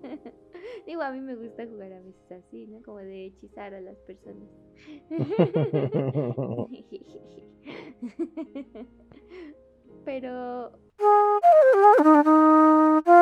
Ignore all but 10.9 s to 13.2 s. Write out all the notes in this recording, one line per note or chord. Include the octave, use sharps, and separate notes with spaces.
G#4
F5
D#5
C5
G4
G#4
C5
D4
D#4
D4
D#4
F4